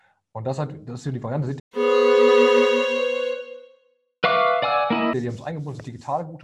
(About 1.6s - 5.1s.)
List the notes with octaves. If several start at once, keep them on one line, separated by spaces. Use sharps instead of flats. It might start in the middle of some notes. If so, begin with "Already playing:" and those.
B3 G#4 C5 C#5
B4
B4 E5 F5 C#6 D6
D5 F#5 G#5 D6 E6
A#3 E4 D#5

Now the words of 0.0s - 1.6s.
Und das, hat, das ist ja die Variante, seht